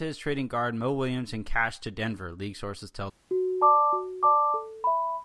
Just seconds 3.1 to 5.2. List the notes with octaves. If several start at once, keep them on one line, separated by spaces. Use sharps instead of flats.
F#4
D5 A5 D6
F#4
D5 A5 D6
A4
E5 B5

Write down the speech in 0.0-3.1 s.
is trading guard Mo Williams in cash to Denver. League sources tell